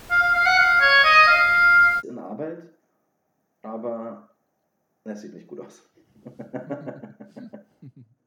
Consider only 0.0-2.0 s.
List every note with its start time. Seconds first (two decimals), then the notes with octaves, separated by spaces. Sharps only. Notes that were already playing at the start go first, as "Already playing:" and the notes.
0.11 F5
0.23 F5
0.35 F5
0.46 F#5
0.58 F5
0.81 C#5
1.04 D#5
1.27 F5